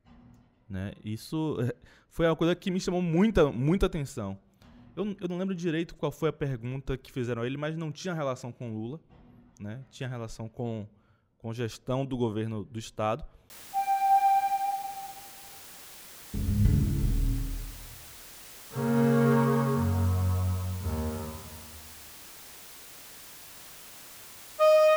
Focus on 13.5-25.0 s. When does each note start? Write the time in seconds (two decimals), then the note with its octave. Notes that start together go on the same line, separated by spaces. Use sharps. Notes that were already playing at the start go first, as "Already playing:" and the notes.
13.74 G5
16.34 F#1
16.48 G#2
16.65 D3
16.78 E4
16.99 D#1
18.73 C#3 A#3
19.77 F#2
20.82 D#2
24.60 D#5